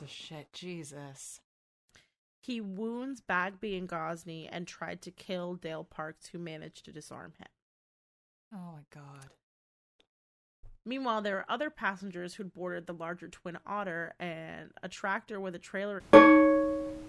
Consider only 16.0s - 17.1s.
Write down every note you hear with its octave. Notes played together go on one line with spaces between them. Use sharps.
D#4 C#5 A5